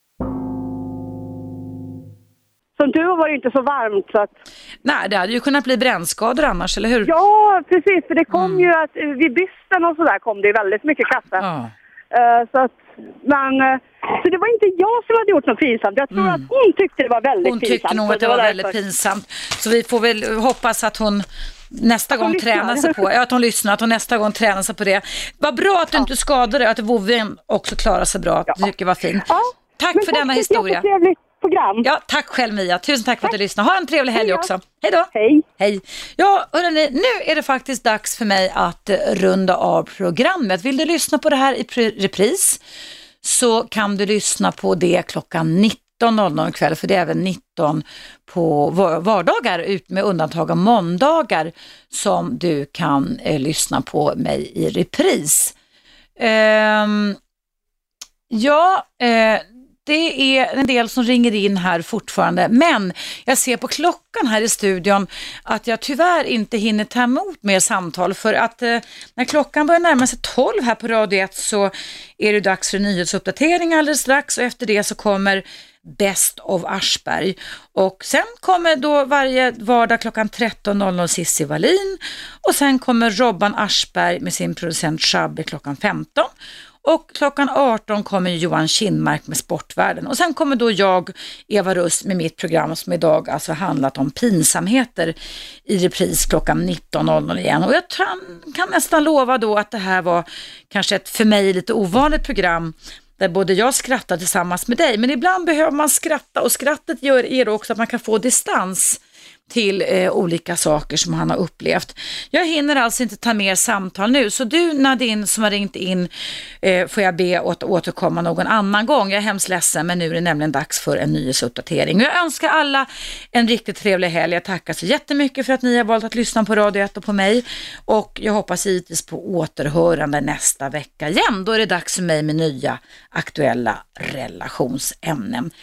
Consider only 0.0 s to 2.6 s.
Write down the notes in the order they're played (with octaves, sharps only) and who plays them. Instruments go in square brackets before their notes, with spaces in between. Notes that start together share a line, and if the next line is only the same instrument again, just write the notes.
[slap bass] G#1 B2 F3 C4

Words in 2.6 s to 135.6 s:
Som tur var det inte så varmt så att... Nej, det hade ju kunnat bli brännskador annars, eller hur? Ja, precis. För det kom mm. ju att vid bysten och sådär kom det väldigt mycket kaffe. Ja. Uh, så att, men, uh, så det var inte jag som hade gjort något pinsamt. Jag tror mm. att hon tyckte det var väldigt hon pinsamt. Hon tyckte nog att det var, var väldigt pinsamt. Så vi får väl hoppas att hon nästa gång tränar sig på, ja, att hon lyssnar, att hon nästa gång tränar sig på det. Vad bra att du ja. inte skadade dig, att vovven också klarar sig bra. Ja. Det tycker jag var fint. Ja. Tack för tack denna historia. Program. Ja, tack själv Mia. Tusen tack, för att du lyssnade. Ha en trevlig helg också. Hej då. Hej. Hej. Ja, hörrni, nu är det faktiskt dags för mig att runda av programmet. Vill du lyssna på det här i repris så kan du lyssna på det klockan 19.00 ikväll, för det är även 19 på vardagar med undantag av måndagar som du kan eh, lyssna på mig i repris. Um, ja, eh, det är en del som ringer in här fortfarande, men jag ser på klockan här i studion att jag tyvärr inte hinner ta emot mer samtal för att eh, när klockan börjar närma sig 12 här på Radio 1 så är det dags för nyhetsuppdatering alldeles strax och efter det så kommer Best of Aschberg. Och sen kommer då varje vardag klockan 13.00 Cissi Wallin och sen kommer Robban Aschberg med sin producent Shabbe klockan 15. Och klockan 18 kommer Johan Kinmark med Sportvärlden. Och sen kommer då jag, Eva Russ, med mitt program som idag alltså handlat om pinsamheter i repris klockan 19.00 igen. Och jag kan, nästan lova då att det här var kanske ett för mig lite ovanligt program där både jag skrattar tillsammans med dig, men ibland behöver man skratta och skrattet gör, ger också att man kan få distans till eh, olika saker som han har upplevt. Jag hinner alltså inte ta mer samtal nu, så du Nadine som har ringt in eh, får jag be att återkomma någon annan gång. Jag är hemskt ledsen, men nu är det nämligen dags för en nyhetsuppdatering. Jag önskar alla en riktigt trevlig helg. Jag tackar så jättemycket för att ni har valt att lyssna på Radio 1 och på mig och jag hoppas givetvis på återhörande nästa vecka igen. Då är det dags för mig med nya aktuella relationsämnen.